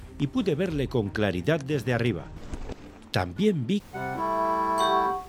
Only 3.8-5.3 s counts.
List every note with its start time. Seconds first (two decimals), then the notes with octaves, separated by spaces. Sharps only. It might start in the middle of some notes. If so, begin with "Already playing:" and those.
3.94 C3 G3 F#5
4.16 G3 A3 E4
4.78 G4 F#5 C#6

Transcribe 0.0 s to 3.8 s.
y pude verle con claridad desde arriba. También vi